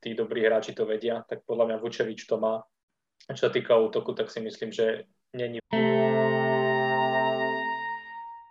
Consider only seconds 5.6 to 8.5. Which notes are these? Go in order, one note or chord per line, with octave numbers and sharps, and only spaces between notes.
C3 A3 A#5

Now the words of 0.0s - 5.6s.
tí dobrí hráči to vedia, tak podľa mňa Vučevič to má. A čo sa týka útoku, tak si myslím, že není